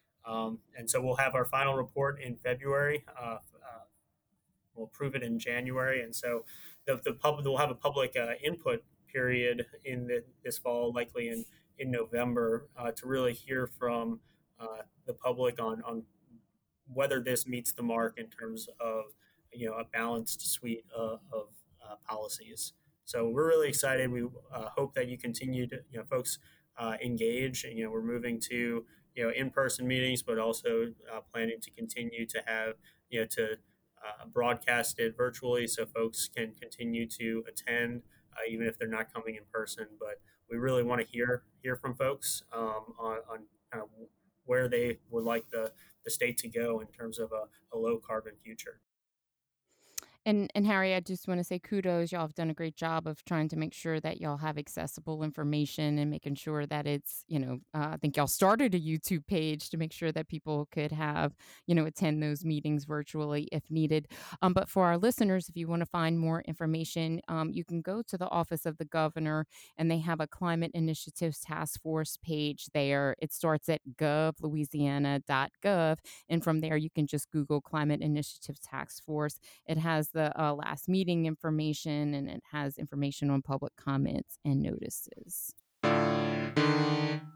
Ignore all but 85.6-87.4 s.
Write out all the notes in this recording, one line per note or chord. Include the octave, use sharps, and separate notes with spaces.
A2 D3 F4 D5 E6
D3 D#3 D4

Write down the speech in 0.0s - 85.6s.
Um, and so we'll have our final report in February. Uh, uh, we'll prove it in January, and so the the public will have a public uh, input period in the, this fall, likely in in November, uh, to really hear from uh, the public on on whether this meets the mark in terms of you know a balanced suite of, of policies. So we're really excited. We uh, hope that you continue to you know folks uh, engage. You know we're moving to you know in-person meetings, but also uh, planning to continue to have you know to uh, broadcast it virtually so folks can continue to attend uh, even if they're not coming in person. But we really want to hear hear from folks um, on, on kind of where they would like the, the state to go in terms of a, a low carbon future. And and Harry, I just want to say kudos. Y'all have done a great job of trying to make sure that y'all have accessible information and making sure that it's, you know, uh, I think y'all started a YouTube page to make sure that people could have, you know, attend those meetings virtually if needed. Um, but for our listeners, if you want to find more information, um, you can go to the Office of the Governor and they have a Climate Initiatives Task Force page there. It starts at govlouisiana.gov. And from there, you can just Google Climate Initiatives Task Force. It has the uh, last meeting information and it has information on public comments and notices.